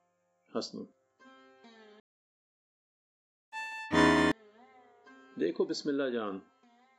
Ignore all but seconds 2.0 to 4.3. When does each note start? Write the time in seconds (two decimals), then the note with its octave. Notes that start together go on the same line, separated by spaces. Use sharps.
3.52 A5
3.91 E2 C#4 D#4 B4 C6 A6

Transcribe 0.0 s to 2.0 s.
हसन